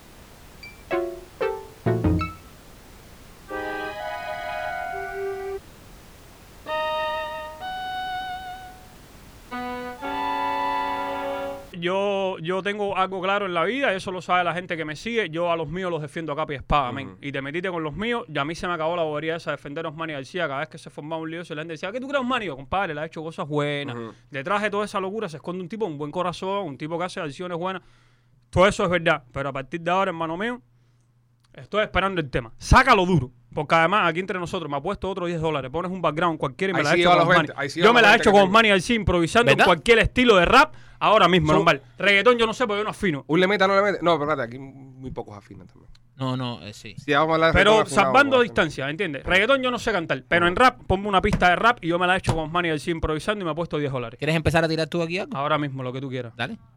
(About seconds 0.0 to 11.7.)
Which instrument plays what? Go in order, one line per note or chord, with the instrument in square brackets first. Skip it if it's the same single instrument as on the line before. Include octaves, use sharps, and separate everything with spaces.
[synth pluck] D7
F4 F#4 C#5 E5
G4 A4 A#4 C5
A#2 F3 A3 E4 F#4
A1 F2 D#4 D#5
E6 C#7
[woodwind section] G#2 G4 [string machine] D#5 G#5 B5
[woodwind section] F5 F#5
[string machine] G4
[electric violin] D#5 A#5
F#5
[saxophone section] B3
[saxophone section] G3 B3 C#4 [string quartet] A5 B5